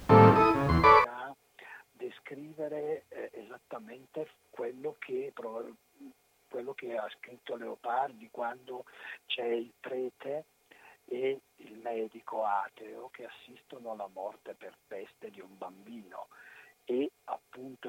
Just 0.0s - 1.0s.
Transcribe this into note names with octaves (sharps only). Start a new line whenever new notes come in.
A2 D#3 G3 A#3 C4 A4
E4 A4 D#6
C#3
E2 C6
A4 B4 C#5 D5 B5 D6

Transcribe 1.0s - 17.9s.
a descrivere eh, esattamente quello che quello che ha scritto Leopardi quando c'è il prete e il medico ateo che assistono alla morte per peste di un bambino. E appunto